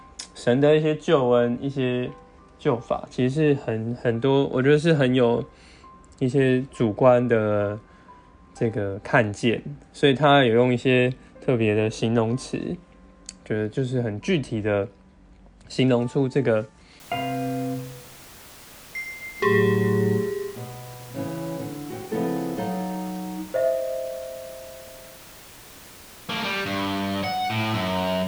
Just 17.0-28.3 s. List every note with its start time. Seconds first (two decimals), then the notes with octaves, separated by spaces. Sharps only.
17.12 C3 B4 F5
18.95 C7
19.42 A2 F#3 G4 G#4
20.56 B2
21.14 C#3 E3 C#4
21.60 D3
21.90 F#4 G5
22.12 C#3 F3 B3 C4 E4 A4
22.57 F#3 D#4 A4 F5
23.54 C5 D#5 E5
26.29 A3 A#3
26.44 G3
26.66 G2
27.24 F#5
27.50 A2
27.74 F#2